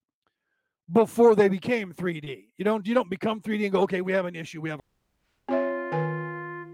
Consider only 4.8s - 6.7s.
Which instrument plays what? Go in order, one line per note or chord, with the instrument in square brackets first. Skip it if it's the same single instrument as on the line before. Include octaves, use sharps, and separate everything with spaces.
[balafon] C4 C#5 E5 [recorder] F4
[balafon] D#3 B4 G#5